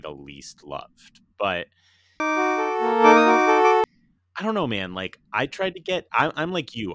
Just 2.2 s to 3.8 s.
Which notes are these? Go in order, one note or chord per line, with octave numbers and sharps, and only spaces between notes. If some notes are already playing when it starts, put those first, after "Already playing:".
Already playing: D#4 D6
F#4
A4
A#3
D#4 D6
D#6
F#4 D6
A4
D6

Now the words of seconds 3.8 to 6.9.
I don't know, man. Like I tried to get, I, I'm like you.